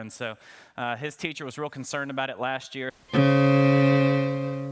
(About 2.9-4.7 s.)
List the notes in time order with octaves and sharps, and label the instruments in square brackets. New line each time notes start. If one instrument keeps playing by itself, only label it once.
[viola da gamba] C#3 C5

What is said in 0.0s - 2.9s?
And so uh, his teacher was real concerned about it last year.